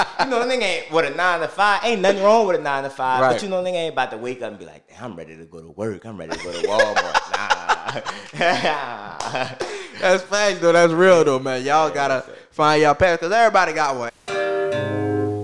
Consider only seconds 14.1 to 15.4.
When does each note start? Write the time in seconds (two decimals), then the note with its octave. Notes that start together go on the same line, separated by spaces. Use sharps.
14.28 D#3 G3 A#3
14.72 G#2 C3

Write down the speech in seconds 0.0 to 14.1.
Like you know, nigga ain't with a nine to five. Ain't nothing wrong with a nine to five. Right. But you know, nigga ain't about to wake up and be like, I'm ready to go to work. I'm ready to go to Walmart. nah. That's facts though. That's real though, man. Y'all gotta find y'all path because everybody got one.